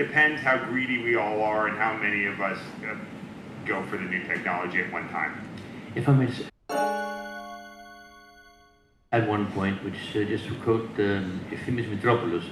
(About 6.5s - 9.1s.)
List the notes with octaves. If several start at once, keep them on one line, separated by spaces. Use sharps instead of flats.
G#3 D4 A4 F5 C#6 F#6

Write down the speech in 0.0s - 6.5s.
depends how greedy we all are and how many of us uh, go for the new technology at one time. If I may just